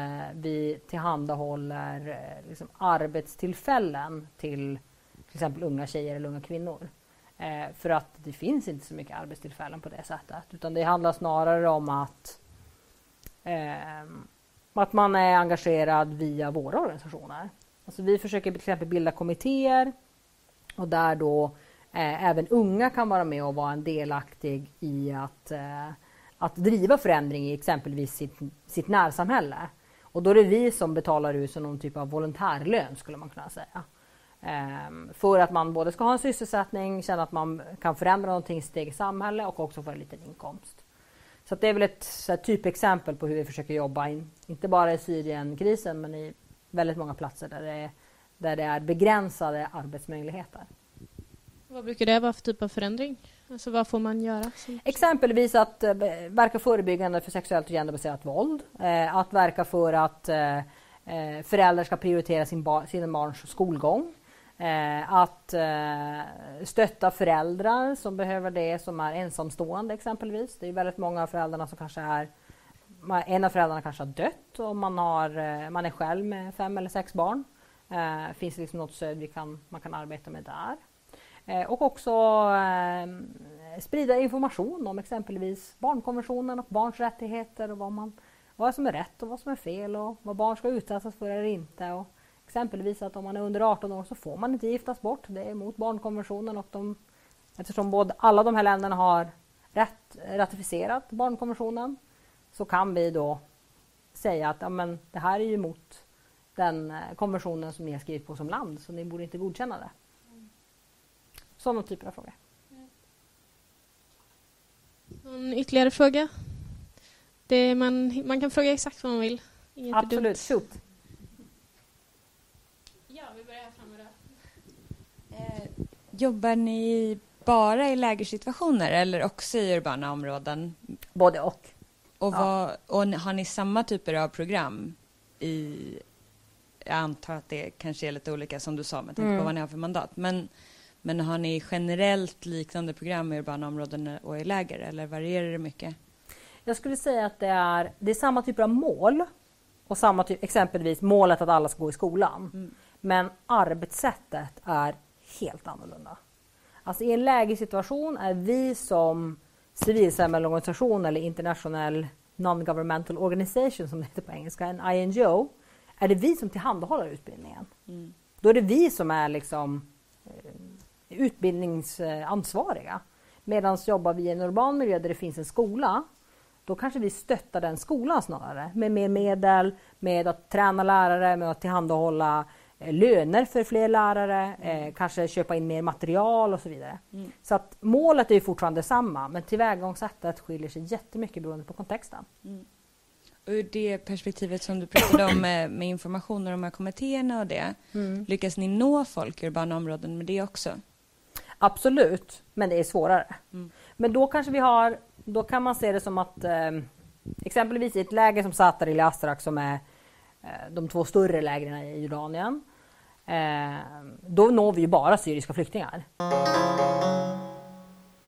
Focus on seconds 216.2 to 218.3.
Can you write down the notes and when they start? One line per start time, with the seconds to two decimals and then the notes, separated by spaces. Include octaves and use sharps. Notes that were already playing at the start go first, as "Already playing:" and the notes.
Already playing: F3
216.31 C#3
216.46 D#4
216.54 F3 E4
216.78 C#3
217.02 F#3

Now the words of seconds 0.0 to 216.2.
vi tillhandahåller eh, liksom arbetstillfällen till till exempel unga tjejer eller unga kvinnor. Eh, för att det finns inte så mycket arbetstillfällen på det sättet. Utan det handlar snarare om att, eh, att man är engagerad via våra organisationer. Alltså vi försöker till exempel bilda kommittéer och där då eh, även unga kan vara med och vara en delaktig i att, eh, att driva förändring i exempelvis sitt, sitt närsamhälle. Och då är det vi som betalar ut som någon typ av volontärlön skulle man kunna säga. Ehm, för att man både ska ha en sysselsättning, känna att man kan förändra någonting i sitt eget samhälle och också få en liten inkomst. Så det är väl ett här, typexempel på hur vi försöker jobba, in, inte bara i Syrienkrisen men i väldigt många platser där det, är, där det är begränsade arbetsmöjligheter. Vad brukar det vara för typ av förändring? Alltså vad får man göra? Exempelvis att eh, verka förebyggande för sexuellt och genderbaserat våld. Eh, att verka för att eh, eh föräldrar ska prioritera sin bar sina barns skolgång. Eh, att eh, stötta föräldrar som behöver det, som är ensamstående exempelvis. Det är väldigt många av föräldrarna som kanske är en av föräldrarna kanske har dött och man, har, eh, man är själv med fem eller sex barn. Eh, finns det liksom något stöd vi kan, man kan arbeta med där. Eh, och också eh, sprida information om exempelvis barnkonventionen och barns rättigheter och vad, man, vad som är rätt och vad som är fel och vad barn ska utsättas för eller inte. Och Exempelvis att om man är under 18 år så får man inte giftas bort. Det är emot barnkonventionen och de, eftersom både, alla de här länderna har rätt, ratificerat barnkonventionen så kan vi då säga att ja, men det här är ju emot den eh, konventionen som ni har skrivit på som land så ni borde inte godkänna det. Sådana typer av frågor. Någon ytterligare fråga? Det man, man kan fråga exakt vad man vill. Inget Absolut, shoot. Jobbar ni bara i lägersituationer eller också i urbana områden? Både och. Och, vad, och har ni samma typer av program i... Jag antar att det kanske är lite olika som du sa med tanke mm. på vad ni har för mandat. Men, men har ni generellt liknande program i urbana områden och i läger eller varierar det mycket? Jag skulle säga att det är, det är samma typer av mål och samma typ, exempelvis målet att alla ska gå i skolan. Mm. Men arbetssättet är helt annorlunda. Alltså i en lägessituation är vi som civilsamhällesorganisation eller international non-governmental organization som det heter på engelska, en INGO, är det vi som tillhandahåller utbildningen. Mm. Då är det vi som är liksom eh, utbildningsansvariga. Medan jobbar vi i en urban miljö där det finns en skola, då kanske vi stöttar den skolan snarare med mer medel, med att träna lärare, med att tillhandahålla löner för fler lärare, mm. eh, kanske köpa in mer material och så vidare. Mm. Så att målet är fortfarande samma men tillvägagångssättet skiljer sig jättemycket beroende på kontexten. Mm. Och ur det perspektivet som du pratade om med, med information och de här kommittéerna och det, mm. lyckas ni nå folk i urbana områden med det också? Absolut, men det är svårare. Mm. Men då kanske vi har, då kan man se det som att eh, exempelvis i ett läge som Zatar eller Astrak som är eh, de två större lägren i Jordanien Eh, Eh, då når vi ju bara syriska flyktingar.